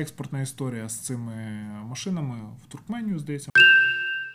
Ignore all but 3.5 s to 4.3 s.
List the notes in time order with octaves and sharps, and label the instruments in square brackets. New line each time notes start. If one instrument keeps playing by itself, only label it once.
[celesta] G6 E7 F7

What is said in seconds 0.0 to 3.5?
експортна історія з цими машинами в Туркменію, здається,